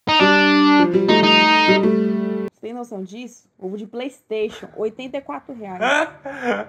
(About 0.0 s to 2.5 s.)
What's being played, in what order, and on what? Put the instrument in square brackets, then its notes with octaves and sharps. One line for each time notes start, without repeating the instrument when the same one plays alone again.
[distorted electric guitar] D#4
[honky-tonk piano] G3 [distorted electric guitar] D4
[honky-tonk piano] F3
G3
[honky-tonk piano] A3 [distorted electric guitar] D#4
[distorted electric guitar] D#4
[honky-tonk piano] G3
A3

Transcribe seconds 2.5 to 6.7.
Você tem noção disso? Ovo de PlayStation, 84 reais.